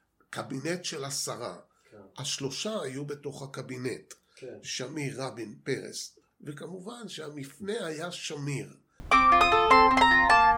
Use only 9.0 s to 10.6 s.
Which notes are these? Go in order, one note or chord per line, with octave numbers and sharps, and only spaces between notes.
C4 D6
F4
D#6
A4
C4 C6
C4
C6
A#5
F4
A#3 A5